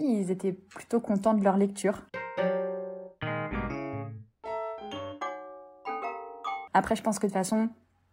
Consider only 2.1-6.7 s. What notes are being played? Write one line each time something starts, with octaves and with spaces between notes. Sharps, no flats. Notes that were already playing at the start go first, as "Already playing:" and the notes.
A#4 C5
F3 F#3 G4 D5
A#2 D#3 G#3
A1 G2 B2 G#3 A#3 D6
C#3 E4
A2
A4 E5 A#5
G#3 G5
G2 C#5 F7 G7
D#4 F#4 C#5 F#5 G#5 D6
C#4 D4 A4 G5 B5
G4 A#4 F5 A#5
G5 A5 C6 D6 D#6